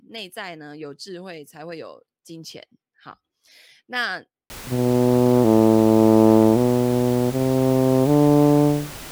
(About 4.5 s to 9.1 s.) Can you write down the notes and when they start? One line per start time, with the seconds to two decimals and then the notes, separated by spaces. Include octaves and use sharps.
4.69 B2
5.44 A2
6.56 B2
7.32 C3
8.06 D3